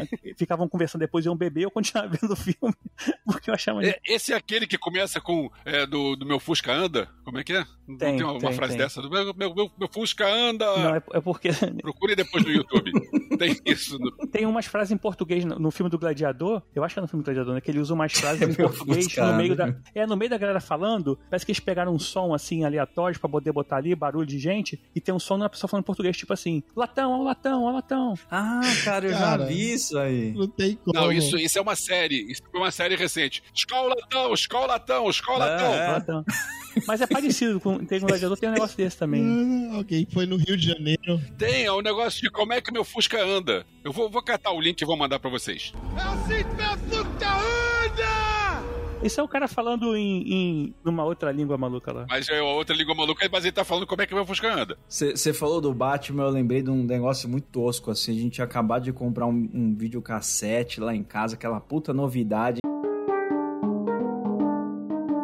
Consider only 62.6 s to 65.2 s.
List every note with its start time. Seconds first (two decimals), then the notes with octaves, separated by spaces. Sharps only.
62.64 D4
62.84 G#4
63.08 G4
63.30 D4
63.63 G#3
63.87 A#4
64.00 B3
64.25 G#3
64.40 D4
64.90 D#4
65.09 D4